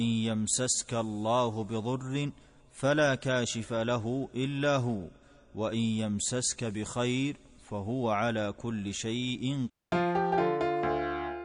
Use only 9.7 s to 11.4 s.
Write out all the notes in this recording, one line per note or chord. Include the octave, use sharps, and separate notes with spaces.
F3 F4
G4
G4
D3 F4
F4
D2